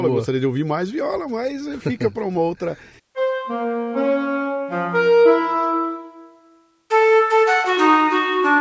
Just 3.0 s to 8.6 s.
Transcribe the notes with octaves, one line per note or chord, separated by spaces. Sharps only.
C5
A#3
C#4
F3
A#4
E4
A4
A4
F#5
F#4
D#4
F#4
D4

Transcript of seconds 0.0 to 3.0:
boa. Gostaria de ouvir mais viola, mas fica para uma outra